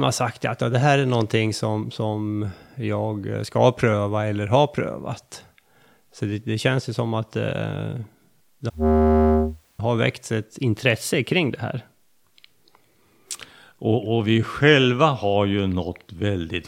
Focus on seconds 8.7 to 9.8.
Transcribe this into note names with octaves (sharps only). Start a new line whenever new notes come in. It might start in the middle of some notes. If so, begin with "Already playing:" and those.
D#2